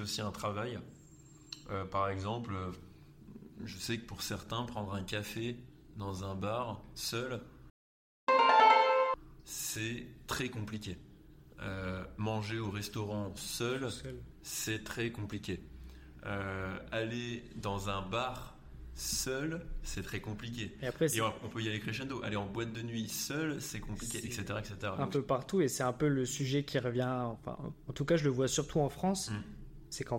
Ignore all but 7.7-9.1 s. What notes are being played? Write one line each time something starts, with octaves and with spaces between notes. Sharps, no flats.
C5
A#4
A5
A4
C5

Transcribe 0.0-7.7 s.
aussi un travail. Euh, par exemple, je sais que pour certains, prendre un café dans un bar seul,